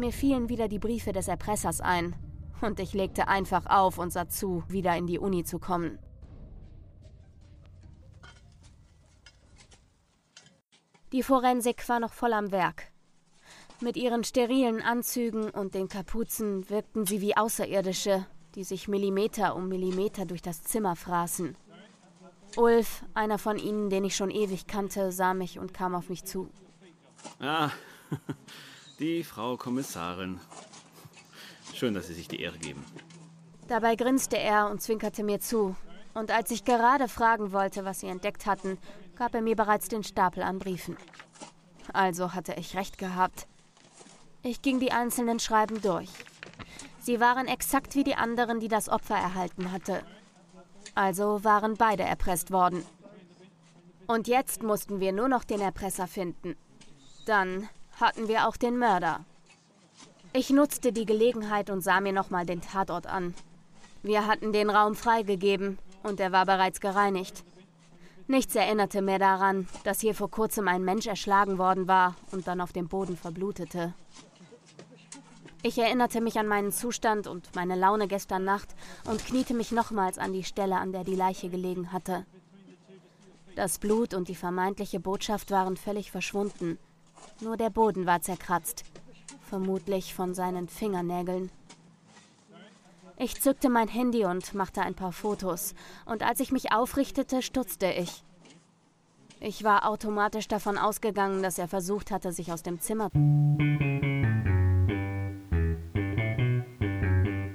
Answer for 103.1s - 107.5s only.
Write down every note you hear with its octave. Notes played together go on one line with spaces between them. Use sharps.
D3
D3
C#3
C#3
A2
F#2
G2
E2
G2
A2
B2
G2
F#2
G2